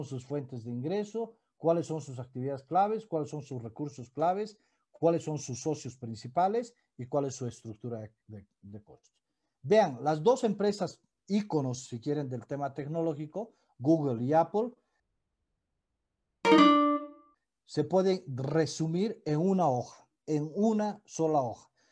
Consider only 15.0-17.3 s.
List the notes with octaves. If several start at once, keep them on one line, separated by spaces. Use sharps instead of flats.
A#4
D#4
D4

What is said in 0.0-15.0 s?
sus fuentes de ingreso, cuáles son sus actividades claves, cuáles son sus recursos claves, cuáles son sus socios principales y cuál es su estructura de, costos. Vean, las dos empresas íconos, si quieren, del tema tecnológico, Google y Apple,